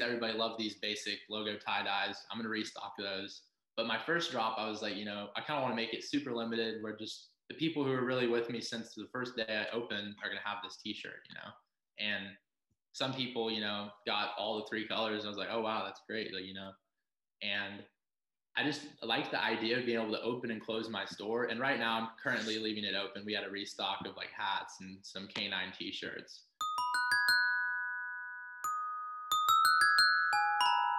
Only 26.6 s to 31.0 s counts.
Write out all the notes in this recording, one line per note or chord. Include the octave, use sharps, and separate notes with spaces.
D#6
B5
F#6
G#6
F#6
D#6
D#6
E6
F#6
G#6
F#6
G#5
B5
A#5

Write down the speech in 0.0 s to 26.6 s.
everybody love these basic logo tie dyes. I'm gonna restock those. But my first drop, I was like, you know, I kind of want to make it super limited where just the people who are really with me since the first day I opened are gonna have this t-shirt, you know. And some people, you know, got all the three colors. I was like, oh wow, that's great. Like, you know, and I just like the idea of being able to open and close my store. And right now I'm currently leaving it open. We had a restock of like hats and some canine t-shirts